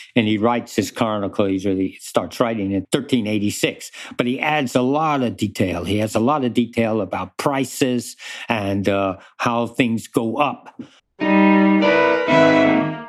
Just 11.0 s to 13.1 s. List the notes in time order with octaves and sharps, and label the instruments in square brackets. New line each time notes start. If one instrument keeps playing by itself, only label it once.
[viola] G3 [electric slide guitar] D#4
[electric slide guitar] E4 D5 [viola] A#4 B4
[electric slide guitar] D#3 C4 D#4 [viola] B4 E5
[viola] A#3